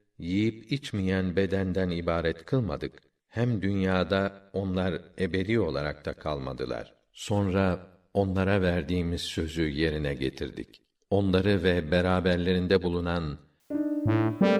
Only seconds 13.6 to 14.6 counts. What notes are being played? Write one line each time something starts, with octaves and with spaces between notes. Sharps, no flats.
D4 D#4
A2
G3 A3 A#3 C4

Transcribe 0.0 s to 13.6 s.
yiyip içmeyen bedenden ibaret kılmadık. Hem dünyada onlar ebedi olarak da kalmadılar. Sonra onlara verdiğimiz sözü yerine getirdik. Onları ve beraberlerinde bulunan